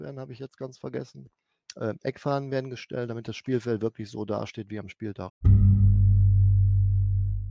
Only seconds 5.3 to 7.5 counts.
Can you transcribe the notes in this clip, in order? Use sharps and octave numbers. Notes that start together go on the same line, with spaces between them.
F#1 G2